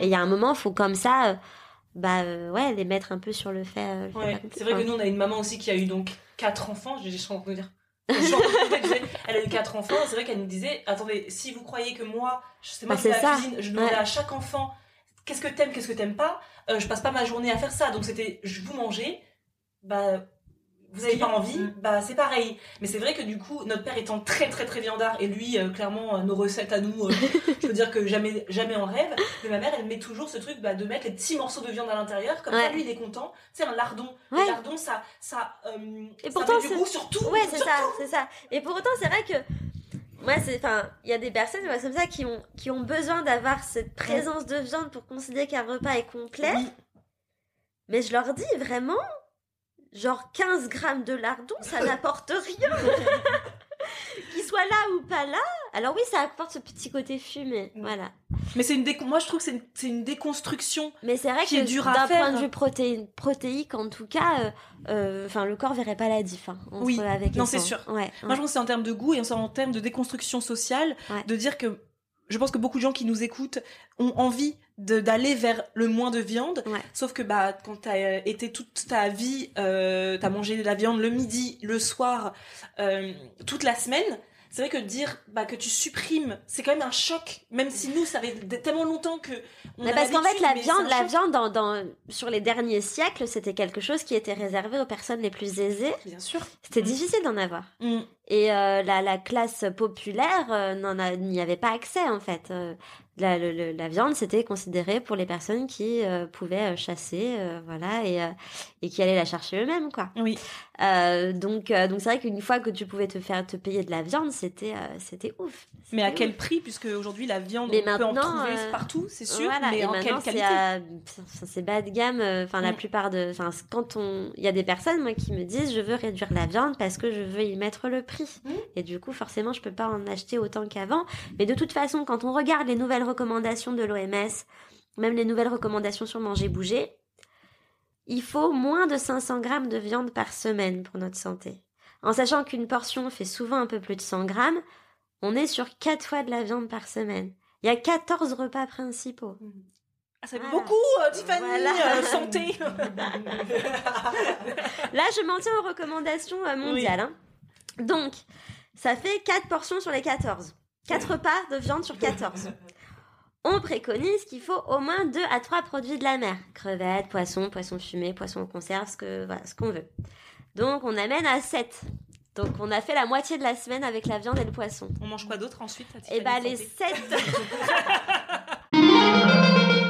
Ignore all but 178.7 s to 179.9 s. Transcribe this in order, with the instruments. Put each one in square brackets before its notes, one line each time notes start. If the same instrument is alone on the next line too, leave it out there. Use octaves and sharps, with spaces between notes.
[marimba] G#3 [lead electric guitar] D#4
[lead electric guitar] F4
G4
A#4
[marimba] G#3 [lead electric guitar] G#4
[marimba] G3 [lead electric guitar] A#4
[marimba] F3 [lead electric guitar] C5
[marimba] G3
[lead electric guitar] C5
A#4
A#4